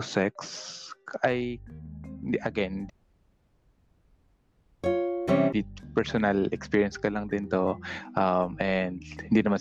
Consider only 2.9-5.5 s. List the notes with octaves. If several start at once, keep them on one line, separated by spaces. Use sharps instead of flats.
F4 C#5
C3 E3 G3 C4 C#4 C#5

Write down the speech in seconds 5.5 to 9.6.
di personal experience ka lang din to. Um, and hindi naman